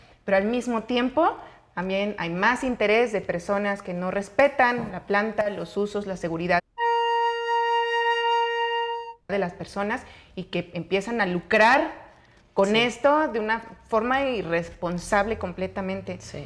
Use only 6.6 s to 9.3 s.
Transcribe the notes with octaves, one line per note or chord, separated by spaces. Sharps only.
A#4 A#5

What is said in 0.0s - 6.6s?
pero al mismo tiempo también hay más interés de personas que no respetan la planta, los usos, la seguridad